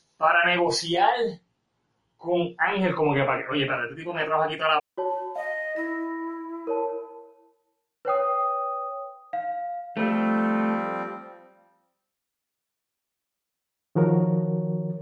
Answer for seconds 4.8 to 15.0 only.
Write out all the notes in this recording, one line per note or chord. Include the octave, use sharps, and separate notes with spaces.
F#4 C#5 A5
D#5 F5
E4 A#6
A#4 C#5 A5
B4 C#5 G5 D#6
F5
F3 G3 A3 C4
D#3 F3 F#4 A#4 C#5